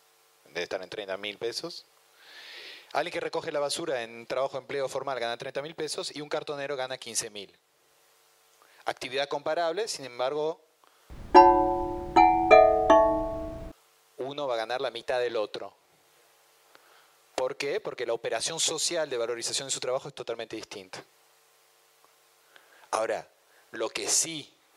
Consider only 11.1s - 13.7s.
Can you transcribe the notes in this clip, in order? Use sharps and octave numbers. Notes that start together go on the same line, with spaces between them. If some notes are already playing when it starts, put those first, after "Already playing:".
D#4 F4 C#5 F#5 A5 B5
E4 F#5 G#5
A4 D#5 E5 F#5
D#4 E5 C#6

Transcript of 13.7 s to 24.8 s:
uno va a ganar la mitad del otro. ¿Por qué? Porque la operación social de valorización de su trabajo es totalmente distinta. Ahora, lo que sí